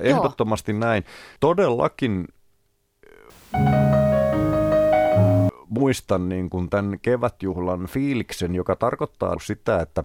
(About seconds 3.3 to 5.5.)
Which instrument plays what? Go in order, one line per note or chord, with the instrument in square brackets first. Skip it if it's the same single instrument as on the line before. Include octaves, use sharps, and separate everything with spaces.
[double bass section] D#2 C#3 G#3 [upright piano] F#5
[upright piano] F#5
D#5
D#5
C#5
[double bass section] G#1 G#2 D#3 G#3 [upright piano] D#4
[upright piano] D#5
D#5
F#5
F#5
[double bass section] G#2 F#3 C#4 [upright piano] D#5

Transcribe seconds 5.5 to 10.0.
muistan niin kuin tämän kevätjuhlan fiiliksen, joka tarkoittaa sitä, että